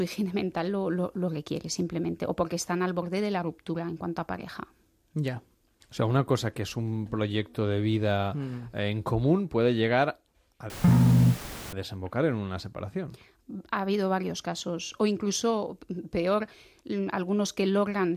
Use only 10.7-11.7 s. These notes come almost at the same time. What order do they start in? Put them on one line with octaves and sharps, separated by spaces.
F3 B2 A#3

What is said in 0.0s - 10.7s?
higiene mental lo, lo, requiere simplemente, o porque están al borde de la ruptura en cuanto a pareja. Ya. O sea, una cosa que es un proyecto de vida mm. en común puede llegar a